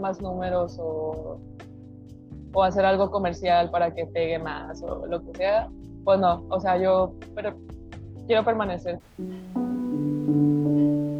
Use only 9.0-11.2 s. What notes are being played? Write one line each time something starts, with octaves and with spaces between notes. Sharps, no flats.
F#3
B3
D3
D3
D4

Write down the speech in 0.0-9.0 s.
más números o, o hacer algo comercial para que pegue más o lo que sea, pues no, o sea, yo pero quiero permanecer